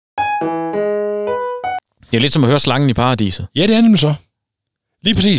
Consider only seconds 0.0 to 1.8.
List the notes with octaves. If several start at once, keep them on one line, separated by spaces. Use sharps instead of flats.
G#5
E3
G#3
B4
F#5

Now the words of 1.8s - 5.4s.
det er lidt som at høre slangen i paradiset, Ja, det er nemlig så. Lige præcis.